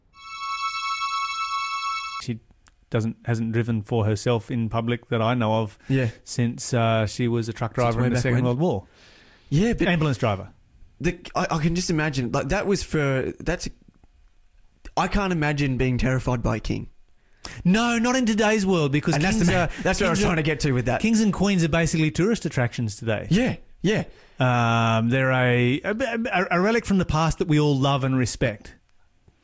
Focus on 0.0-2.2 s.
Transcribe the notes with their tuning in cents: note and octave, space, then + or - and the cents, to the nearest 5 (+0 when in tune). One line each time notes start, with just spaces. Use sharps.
C#6 +0 E6 +0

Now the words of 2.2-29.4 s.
She doesn't hasn't driven for herself in public that I know of Yeah, since uh, she was a truck driver in the Second when? World War, yeah, but ambulance driver. the I, I can just imagine like that was for that's. I can't imagine being terrified by a king, No, not in today's world because and that's kings the, are, that's what I was are- trying to get to with that. Kings and queens are basically tourist attractions today. Yeah, yeah, Um, they're a, a a relic from the past that we all love and respect.